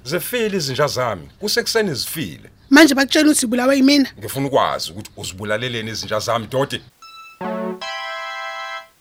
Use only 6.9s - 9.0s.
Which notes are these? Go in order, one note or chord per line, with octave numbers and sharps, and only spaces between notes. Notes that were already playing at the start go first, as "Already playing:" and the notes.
E6
F#3 A3
E5 G5 B5 C6 G#6